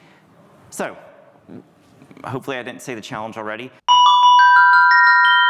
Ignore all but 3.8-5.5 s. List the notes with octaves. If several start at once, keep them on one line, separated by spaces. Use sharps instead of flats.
B5
D6
B5
G6
F6
F6
A#6
F6
G7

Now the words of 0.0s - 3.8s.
So, hopefully, I didn't say the challenge already.